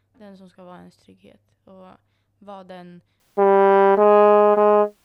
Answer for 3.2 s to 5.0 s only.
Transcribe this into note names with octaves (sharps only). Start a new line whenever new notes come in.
G3
G#3
G#3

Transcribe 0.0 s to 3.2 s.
den som ska vara ens trygghet. Och vara den